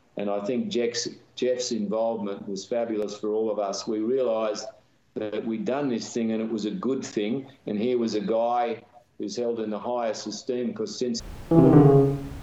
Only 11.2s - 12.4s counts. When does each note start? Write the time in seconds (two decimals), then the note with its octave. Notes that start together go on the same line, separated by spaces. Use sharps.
11.51 E3
11.58 C3
11.65 D#3
11.73 D3
11.80 C#3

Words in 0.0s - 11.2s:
And I think Jeff's, Jeff's involvement was fabulous for all of us. We realised that we'd done this thing and it was a good thing. And here was a guy who's held in the highest esteem because since